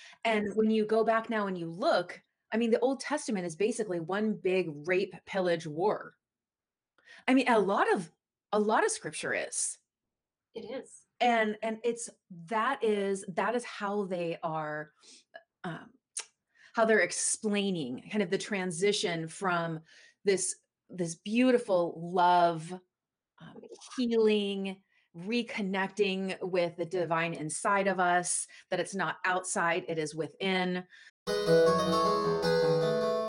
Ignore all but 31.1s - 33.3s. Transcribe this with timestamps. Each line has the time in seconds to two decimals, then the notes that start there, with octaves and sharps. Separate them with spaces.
31.27 G#3 B4 D#5
31.46 E3 B4 D#5
31.66 F#2 C#5
31.79 D#5
31.86 E3
31.92 A4 C#5
32.05 G#3
32.24 E2
32.43 E2 G#4 B4
32.62 D#3
32.81 A3
33.01 A3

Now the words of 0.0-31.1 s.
And when you go back now and you look, I mean, the Old Testament is basically one big rape, pillage war. I mean, a lot of a lot of scripture is. It is. And and it's that is that is how they are um, how they're explaining kind of the transition from this this beautiful love um, healing reconnecting with the divine inside of us that it's not outside it is within